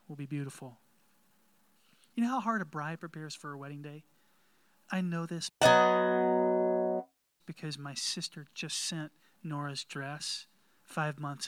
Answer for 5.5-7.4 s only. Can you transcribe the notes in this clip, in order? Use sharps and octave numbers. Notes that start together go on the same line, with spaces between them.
F#3 B3 D#5 F#5